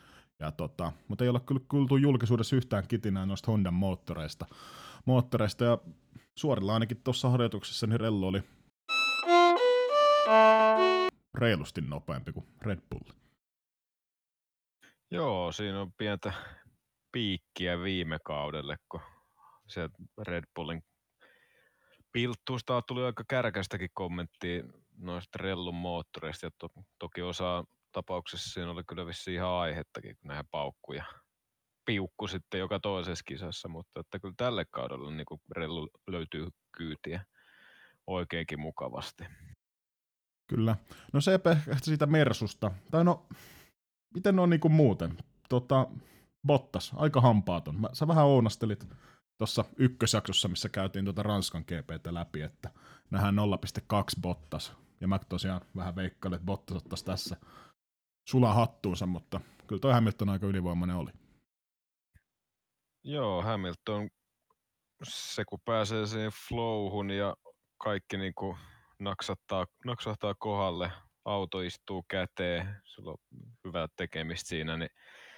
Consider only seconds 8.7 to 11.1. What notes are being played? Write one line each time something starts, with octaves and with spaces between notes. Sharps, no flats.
E6
F4
B4
D5
A3
F#4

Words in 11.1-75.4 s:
reilusti nopeampi kuin Red Bull. Joo, siinä on pientä piikkiä viime kaudelle, kun se Red Bullin pilttuusta tuli aika kärkästäkin kommenttia noista rellun moottoreista ja to, toki osa tapauksessa siinä oli kyllä vissi ihan aihettakin, kun nähdään paukkuja piukku sitten joka toisessa kisassa, mutta että kyllä tälle kaudella niin rellu löytyy kyytiä oikeinkin mukavasti. Kyllä. No se ehkä siitä Mersusta. Tai no, miten on niin kuin muuten? Tota, Bottas, aika hampaaton. Mä, sä vähän ounastelit tuossa ykkösjaksossa, missä käytiin tuota Ranskan GPtä läpi, että nähdään 0,2 Bottas. Ja mä tosiaan vähän veikkailin, että Bottas ottaisi tässä sula hattuunsa, mutta kyllä toi Hamilton aika ylivoimainen oli. Joo, Hamilton, se kun pääsee siihen flowhun ja kaikki niin kuin naksattaa, naksahtaa kohdalle, auto istuu käteen, sulla on hyvää tekemistä siinä, niin